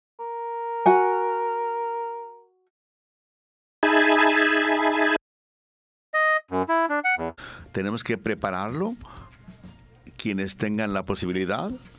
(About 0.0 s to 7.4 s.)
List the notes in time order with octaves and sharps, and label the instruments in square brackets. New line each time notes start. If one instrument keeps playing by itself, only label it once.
[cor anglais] A#4
[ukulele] F#4 F#5 G#5
[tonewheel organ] D#4 G#4 E5 G#5 A5 B5
[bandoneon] D#5
F#2
E4
D4
F#5
E2